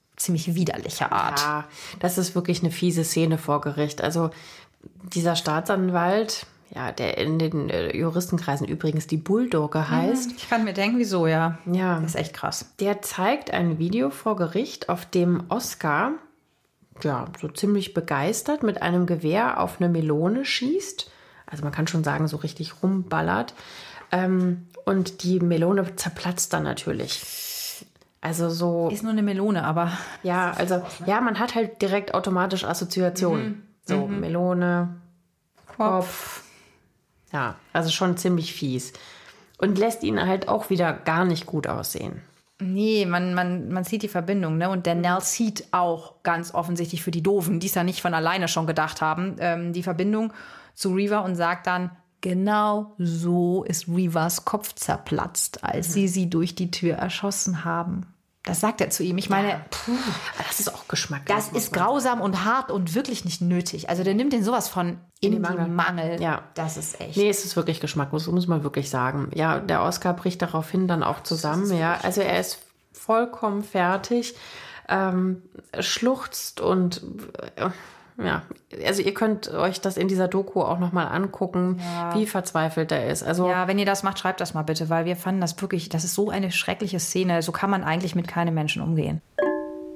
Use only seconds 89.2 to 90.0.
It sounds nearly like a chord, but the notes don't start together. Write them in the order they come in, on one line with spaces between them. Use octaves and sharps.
D5 F#4 D#4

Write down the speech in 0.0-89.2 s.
ziemlich widerliche Art. Ja, das ist wirklich eine fiese Szene vor Gericht. Also dieser Staatsanwalt, ja, der in den äh, Juristenkreisen übrigens die Bulldogge heißt. Ich kann mir denken, wieso, ja. Ja. Das ist echt krass. Der zeigt ein Video vor Gericht, auf dem Oscar, ja, so ziemlich begeistert mit einem Gewehr auf eine Melone schießt. Also man kann schon sagen, so richtig rumballert. Ähm, und die Melone zerplatzt dann natürlich. Also so. Ist nur eine Melone, aber. Ja, also, ja, man hat halt direkt automatisch Assoziationen. Mhm. So, mhm. Melone, Kopf. Kopf ja, also schon ziemlich fies. Und lässt ihn halt auch wieder gar nicht gut aussehen. Nee, man, man, man sieht die Verbindung, ne? Und der Nell sieht auch ganz offensichtlich für die Doofen, die es ja nicht von alleine schon gedacht haben, ähm, die Verbindung zu Reva und sagt dann, genau so ist Revas Kopf zerplatzt, als mhm. sie sie durch die Tür erschossen haben. Das sagt er zu ihm. Ich meine, ja. puh, das ist auch Geschmack. Das ist grausam und hart und wirklich nicht nötig. Also der nimmt den sowas von in, in Mangel. Mangel. Ja. Das ist echt. Nee, es ist wirklich geschmacklos, muss man wirklich sagen. Ja, der Oscar bricht daraufhin dann auch zusammen. Ja, also er ist vollkommen fertig, ähm, schluchzt und äh, ja, also ihr könnt euch das in dieser Doku auch nochmal angucken, ja. wie verzweifelt er ist. Also ja, wenn ihr das macht, schreibt das mal bitte, weil wir fanden das wirklich, das ist so eine schreckliche Szene. So kann man eigentlich mit keinem Menschen umgehen.